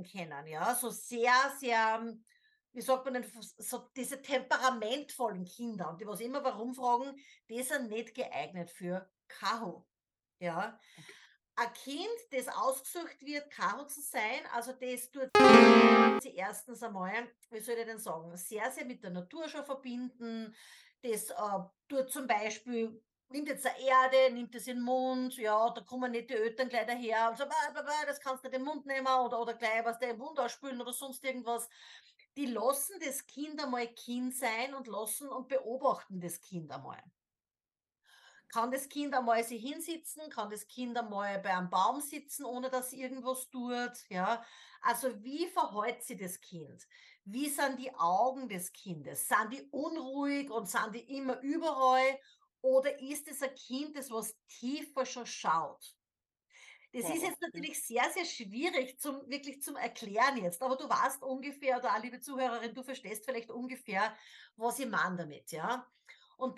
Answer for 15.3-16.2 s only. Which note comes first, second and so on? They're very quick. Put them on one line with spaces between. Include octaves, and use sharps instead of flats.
G#4 C4 G4 A3 A#3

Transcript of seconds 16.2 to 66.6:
sie erstens einmal, wie soll ich denn sagen, sehr, sehr mit der Natur schon verbinden. Das äh, tut zum Beispiel nimmt jetzt eine Erde, nimmt es in den Mund, ja, da kommen nicht die Eltern gleich daher und so, das kannst du den Mund nehmen oder, oder gleich was im Mund ausspülen oder sonst irgendwas. Die lassen das Kind einmal Kind sein und lassen und beobachten das Kind einmal. Kann das Kind einmal sich hinsitzen? Kann das Kind einmal bei einem Baum sitzen, ohne dass irgendwas tut? Ja, also wie verhält sich das Kind? Wie sind die Augen des Kindes? Sind die unruhig und sind die immer überall? Oder ist es ein Kind, das was tiefer schon schaut? Das ist jetzt natürlich sehr, sehr schwierig zum, wirklich zum Erklären jetzt, aber du weißt ungefähr, oder auch liebe Zuhörerin, du verstehst vielleicht ungefähr, was ich meine damit, ja. Und